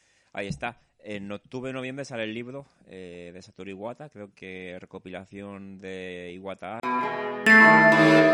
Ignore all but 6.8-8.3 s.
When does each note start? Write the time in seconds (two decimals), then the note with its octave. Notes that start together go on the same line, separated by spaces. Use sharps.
6.83 B2
7.01 B2 G#3
7.46 A3 A6 C7
7.60 D#3 G3 E4
7.92 D#2 E4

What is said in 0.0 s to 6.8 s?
ahí está. En octubre noviembre sale el libro eh, de Satoru Iwata, creo que recopilación de Iwata